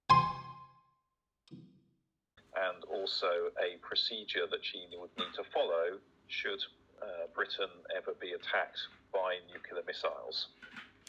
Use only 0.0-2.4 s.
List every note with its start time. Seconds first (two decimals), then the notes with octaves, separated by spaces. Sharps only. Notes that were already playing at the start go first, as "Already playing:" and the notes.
0.10 G#5 C6